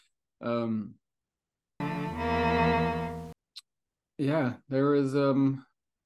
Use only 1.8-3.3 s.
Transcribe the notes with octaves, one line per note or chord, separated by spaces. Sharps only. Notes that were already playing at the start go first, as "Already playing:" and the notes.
Already playing: D3 F3 A3
E2 E3 A#3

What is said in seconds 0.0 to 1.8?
Um